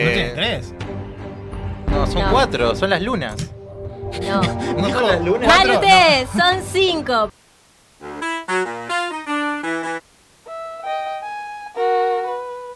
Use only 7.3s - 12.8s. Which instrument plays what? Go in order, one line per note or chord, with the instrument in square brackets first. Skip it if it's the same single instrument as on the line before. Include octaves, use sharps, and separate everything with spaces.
[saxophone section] D2
E4
F#3
A#2
F4
D#4
D4
E3
E3
[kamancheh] E5
D#5 G5
G#5
F#4 A#4
B4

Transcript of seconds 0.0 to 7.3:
eh, tres? no, son No. cuatro, son las lunas. No. ¿No son las lunas? Mal Cuatro, ustedes, son cinco.